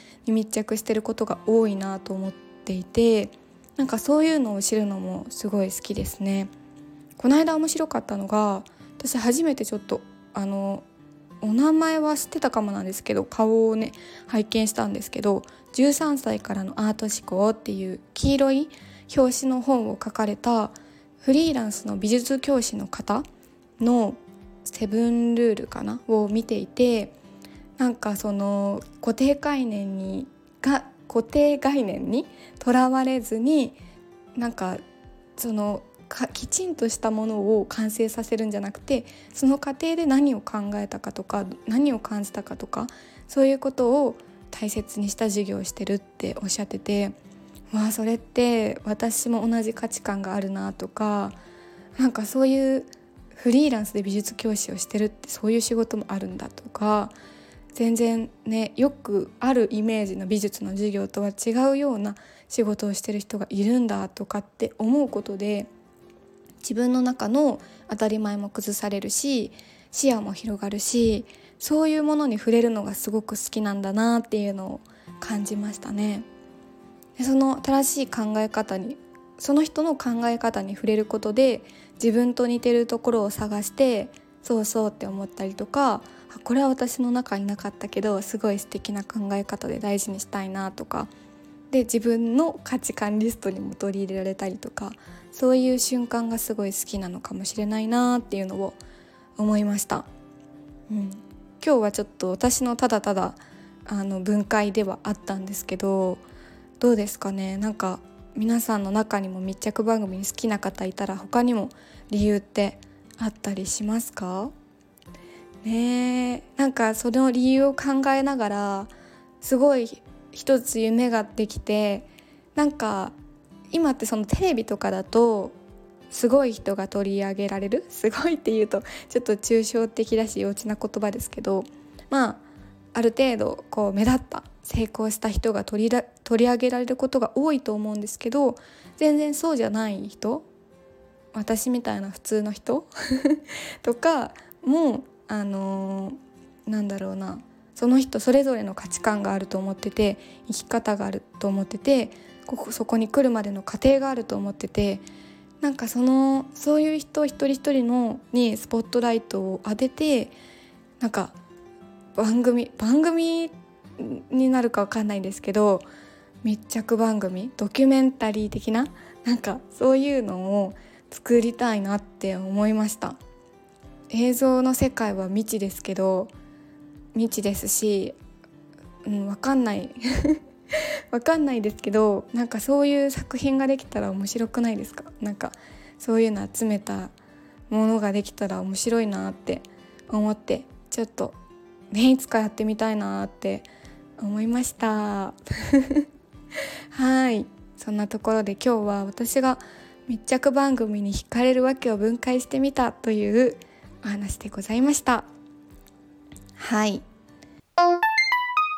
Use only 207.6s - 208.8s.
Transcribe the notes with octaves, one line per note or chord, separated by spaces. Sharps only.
F4
A5
C7
B5
D#6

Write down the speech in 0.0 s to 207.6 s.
に密着してることが多いなと思っていてなんかそういうのを知るのもすごい好きですね。この間面白かったのが私初めてちょっとあのお名前は知ってたかもなんですけど顔をね 拝見したんですけど「13歳からのアート思考」っていう黄色い 表紙の本を書かれたフリーランスの美術教師の方のセブンルールかな？を見ていてなんかその固定概念にが固定概念にとらわれずになんかそのきちんとしたものを完成させるんじゃなくてその過程で何を考えたかとか何を感じたかとかそういうことを大切にした授業をしてるっておっしゃっててわあそれって私も同じ価値観があるなとかなんかそういうフリーランスで美術教師をしてるってそういう仕事もあるんだとか全然ねよくあるイメージの美術の授業とは違うような仕事をしてる人がいるんだとかって思うことで自分の中の当たり前も崩されるし視野も広がるしそういうものに触れるのがすごく好きなんだなっていうのを感じましたね。でその新しい考え方にその人の考え方に触れることで自分と似てるところを探してそうそうって思ったりとかこれは私の中になかったけどすごい素敵な考え方で大事にしたいなとか。で自分の価値観リストにも取り入れられたりとかそういう瞬間がすごい好きなのかもしれないなっていうのを思いました。うん、今日はちょっと私のただただあの分解ではあったんですけどどうですかね？なんか皆さんの中にも密着番組に好きな方いたら他にも理由ってあったりしますか？ねなんかその理由を考えながらすごい一つ夢ができてなんか今ってそのテレビとかだとすごい人が取り上げられる？すごいっていうとちょっと抽象的だし幼稚な言葉ですけどまあある程度こう目立った成功した人が取り取り上げられることが多いと思うんですけど全然そうじゃない人私みたいな普通の人？とかもあのー、なんだろうな。その人それぞれの価値観があると思ってて生き方があると思っててここそこに来るまでの過程があると思っててなんかそのそういう人一人一人のにスポットライトを当ててなんか番組番組になるかわかんないんですけど密着番組ドキュメンタリー的ななんかそういうのを作りたいなって思いました。映像の世界は未知ですけど未知ですし、うん、分かんない。分かんないですけどなんかそういう作品ができたら面白くないですか？なんかそういうの集めたものができたら面白いなって思ってちょっとねいつかやってみたいなって思いました。はい。そんなところで今日は私が密着番組に惹かれるわけを分解してみたというお話でございました。はい。